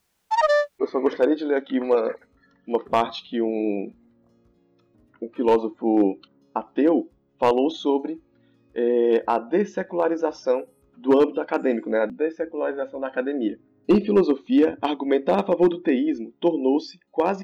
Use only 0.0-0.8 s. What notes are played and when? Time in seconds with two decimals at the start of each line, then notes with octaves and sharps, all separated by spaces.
0.31 A5
0.37 A#5
0.42 D#5
0.48 D5